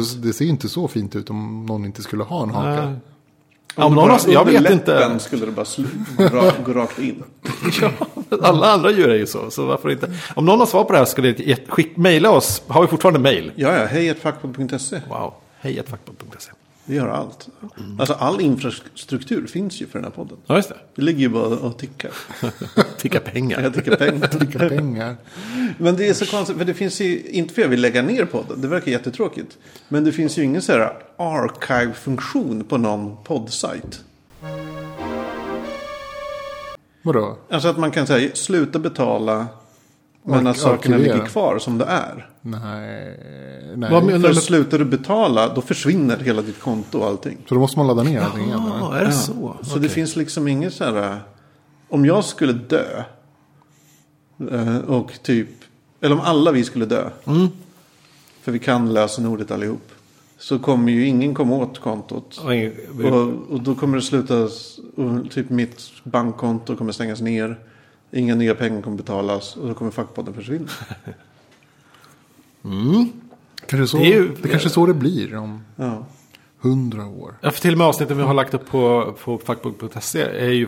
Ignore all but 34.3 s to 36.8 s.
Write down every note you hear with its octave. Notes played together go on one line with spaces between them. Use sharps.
D#3 C#5
F2 A#3 D#4 E4 G4 C5
C#5 D5 C#6